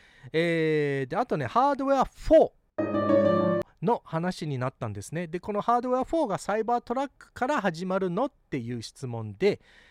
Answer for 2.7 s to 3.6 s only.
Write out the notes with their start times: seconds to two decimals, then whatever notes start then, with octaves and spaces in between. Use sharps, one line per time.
2.78 G#2 D#5
2.94 G#2 D5
3.09 G#2 C#5
3.24 F3 D5
3.40 F3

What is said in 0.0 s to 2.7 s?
えー、であとねハードウェア4